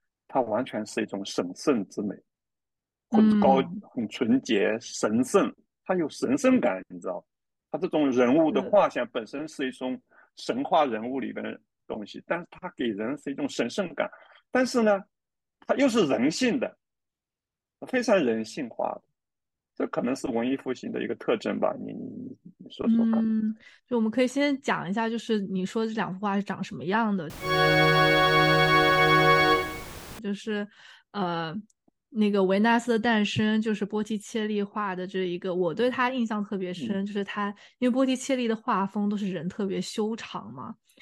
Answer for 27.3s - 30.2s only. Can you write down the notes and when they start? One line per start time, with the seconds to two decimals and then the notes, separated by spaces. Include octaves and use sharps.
27.41 D#3 F#4 C#5 C#6